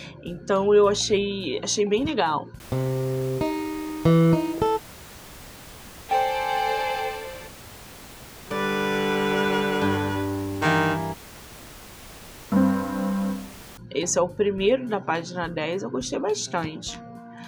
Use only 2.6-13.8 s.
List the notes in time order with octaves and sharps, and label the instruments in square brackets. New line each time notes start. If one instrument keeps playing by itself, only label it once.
[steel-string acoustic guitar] C3
D#4
E3
D#4
A4
[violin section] A4 C5 D5 [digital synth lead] G5 [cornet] G#5
[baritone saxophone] D3 [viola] G3 B4 [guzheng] D5
[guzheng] G2
[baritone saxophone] D#3 [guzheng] E3 A#3
[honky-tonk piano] G2 C4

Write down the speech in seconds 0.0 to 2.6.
Então eu achei, achei bem legal.